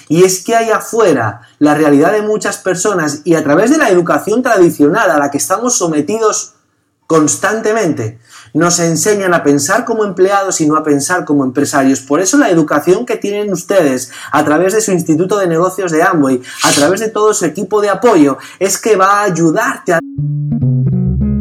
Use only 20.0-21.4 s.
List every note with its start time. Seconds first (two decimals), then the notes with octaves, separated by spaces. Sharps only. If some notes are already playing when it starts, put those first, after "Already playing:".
Already playing: C#4
20.18 D3
20.52 A#3
20.61 C3 B3
20.86 F3
20.92 F#3
21.06 C#2
21.21 G#3